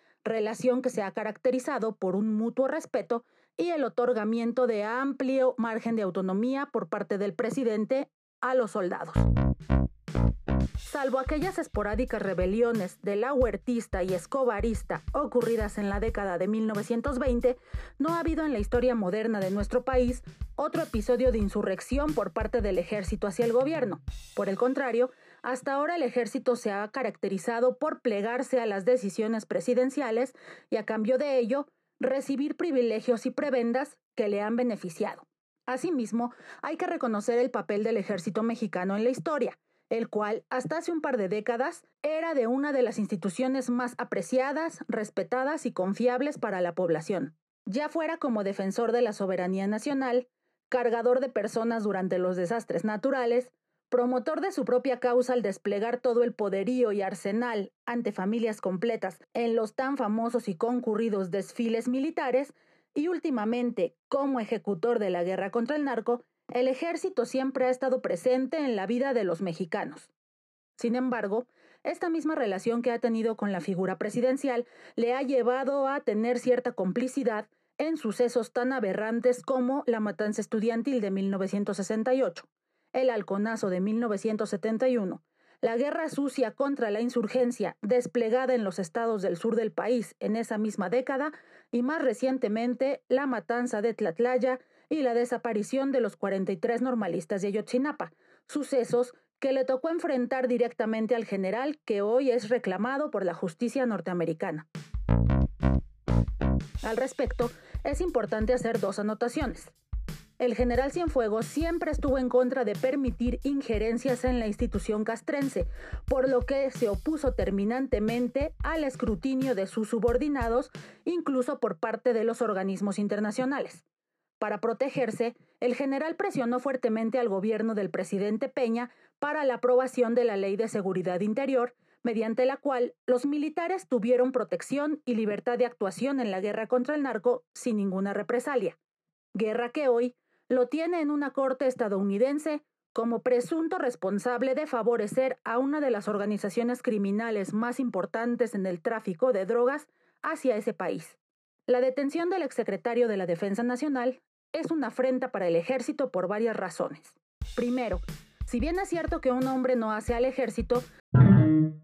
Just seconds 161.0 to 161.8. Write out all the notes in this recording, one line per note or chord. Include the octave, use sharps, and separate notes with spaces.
B2
C#3
G3
B2
D#3